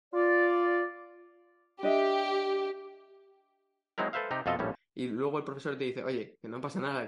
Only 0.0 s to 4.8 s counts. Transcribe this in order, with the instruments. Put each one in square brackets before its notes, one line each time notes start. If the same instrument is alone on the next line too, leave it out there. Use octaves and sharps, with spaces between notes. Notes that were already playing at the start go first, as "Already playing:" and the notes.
[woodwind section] F4 D5
[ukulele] D4 D#5 E5 [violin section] G4
[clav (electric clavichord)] F#3 G#3 C4 D#4 E4 A#4
A4 B4 C5 E5 F5
C3 D#4 G4
F2 B2 F4 A4 D#5 E5
A#1 A2 G3 C#4